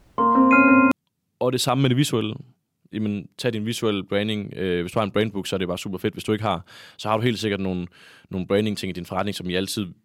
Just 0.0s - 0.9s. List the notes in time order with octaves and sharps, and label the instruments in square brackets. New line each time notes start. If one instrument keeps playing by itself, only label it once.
[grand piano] A#3 [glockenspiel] C6
[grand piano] C4
[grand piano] C#4 [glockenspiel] F6 C7 D#7
[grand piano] C4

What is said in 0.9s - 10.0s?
Og det samme med det visuelle jamen, tag din visuelle branding. Øh, hvis du har en brandbook, så er det bare super fedt. Hvis du ikke har, så har du helt sikkert nogle, nogle branding-ting i din forretning, som I altid